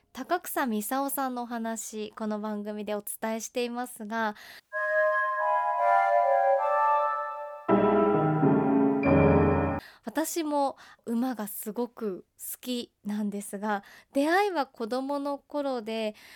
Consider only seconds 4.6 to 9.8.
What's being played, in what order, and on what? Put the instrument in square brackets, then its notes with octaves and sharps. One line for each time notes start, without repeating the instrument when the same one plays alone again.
[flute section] D#5 C6 G#6
F5 G#5 B5
D5 F5 G5 B5
C#5 G5
D5 A5 D6 E6
[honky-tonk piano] B1 G3 G#3 E4 E5 E6
D#3
C#3 G3 A3
F1 A#1 D#2 G#3 C#4 D7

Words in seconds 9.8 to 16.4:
私も馬がすごく好きなんですが出会いは子どもの頃で